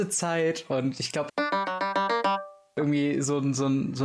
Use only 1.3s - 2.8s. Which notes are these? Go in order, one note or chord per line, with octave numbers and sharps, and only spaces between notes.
D4
G3
F#3
G3
G3
A#3
G3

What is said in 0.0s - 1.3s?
ne? Zeit und ich glaube